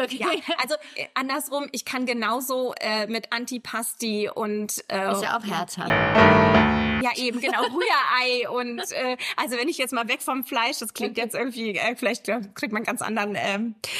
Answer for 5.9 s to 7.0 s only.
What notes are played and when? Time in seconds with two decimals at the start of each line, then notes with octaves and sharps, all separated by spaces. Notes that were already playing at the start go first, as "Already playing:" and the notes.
Already playing: A1 G2 D#3 A3
6.15 G2 D#3 A3
6.54 D2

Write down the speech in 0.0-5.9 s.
Okay. Ja, also äh, andersrum, ich kann genauso äh, mit Antipasti und äh, ist ja auch herzhaft.